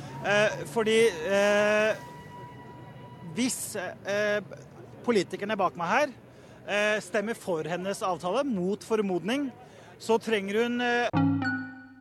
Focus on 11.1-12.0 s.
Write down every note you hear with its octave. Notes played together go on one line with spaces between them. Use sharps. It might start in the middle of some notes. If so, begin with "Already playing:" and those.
G#2 E3 C#4
C4 F#6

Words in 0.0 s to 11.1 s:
Eh, fordi hvis politikerne bak meg her stemmer for hennes avtale, mot formodning, så trenger hun